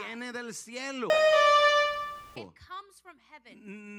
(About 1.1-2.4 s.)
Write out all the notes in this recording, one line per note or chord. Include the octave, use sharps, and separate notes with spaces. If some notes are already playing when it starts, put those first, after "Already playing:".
Already playing: D#5
D5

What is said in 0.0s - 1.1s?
Viene del cielo.